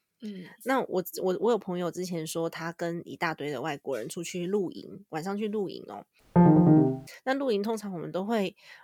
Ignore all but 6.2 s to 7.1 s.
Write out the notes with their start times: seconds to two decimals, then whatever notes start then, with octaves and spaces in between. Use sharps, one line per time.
6.36 F3
6.45 D#3
6.56 F3
6.66 D#3
6.77 C3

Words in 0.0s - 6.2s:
嗯，那我我我有朋友之前说，他跟一大堆的外国人出去露营，晚上去露营哦。